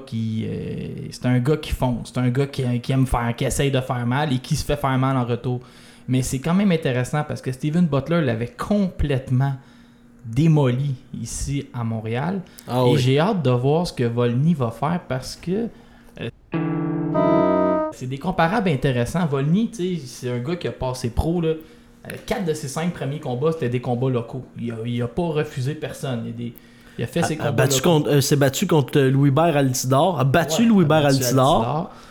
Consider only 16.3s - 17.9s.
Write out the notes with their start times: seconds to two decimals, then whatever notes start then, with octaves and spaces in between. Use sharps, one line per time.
16.54 D3 E3
17.15 F#2 D#4 E4